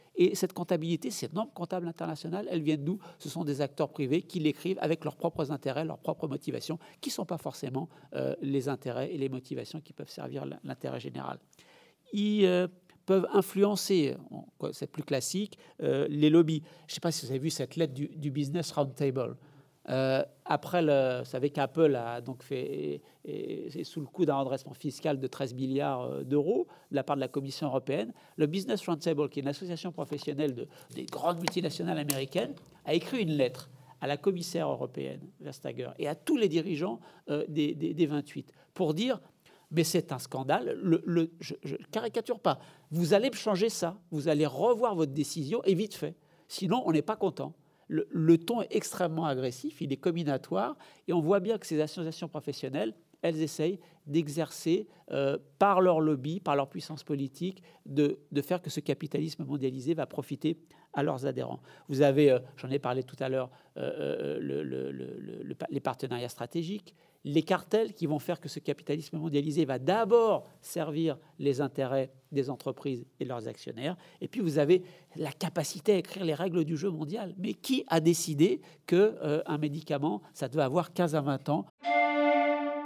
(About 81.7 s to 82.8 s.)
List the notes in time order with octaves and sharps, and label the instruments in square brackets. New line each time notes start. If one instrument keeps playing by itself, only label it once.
[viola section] D4 [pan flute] F5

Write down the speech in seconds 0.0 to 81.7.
Et cette comptabilité, ces normes comptables internationales, elles viennent d'où? Ce sont des acteurs privés qui l'écrivent avec leurs propres intérêts, leurs propres motivations, qui ne sont pas forcément euh, les intérêts et les motivations qui peuvent servir l'intérêt général. Il, euh, peuvent influencer, c'est plus classique, euh, les lobbies. Je ne sais pas si vous avez vu cette lettre du Business Roundtable. Euh, après, vous savez qu'Apple a donc fait est, sous le coup d'un redressement fiscal de 13 milliards euh, d'euros de la part de la Commission européenne. Le Business Roundtable, qui est une association professionnelle de, des grandes multinationales américaines, a écrit une lettre à la commissaire européenne, Verstager, et à tous les dirigeants euh, des, des, 28 pour dire mais c'est un scandale, le, je ne caricature pas, vous allez changer ça, vous allez revoir votre décision et vite fait, sinon on n'est pas content le, ton est extrêmement agressif, il est combinatoire, et on voit bien que ces associations professionnelles, elles essayent d'exercer euh, par leur lobby, par leur puissance politique, de, faire que ce capitalisme mondialisé va profiter à leurs adhérents. Vous avez, euh, j'en ai parlé tout à l'heure, euh, les partenariats stratégiques, les cartels qui vont faire que ce capitalisme mondialisé va d'abord servir les intérêts des entreprises et de leurs actionnaires. Et puis vous avez la capacité à écrire les règles du jeu mondial. Mais qui a décidé que euh, un médicament, ça devait avoir 15 à 20 ans